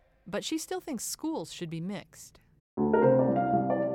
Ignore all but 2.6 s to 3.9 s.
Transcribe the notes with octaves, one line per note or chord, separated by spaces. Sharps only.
D2
A#4
C3 C5
D5
C2
F5
C2 F5
D5
G3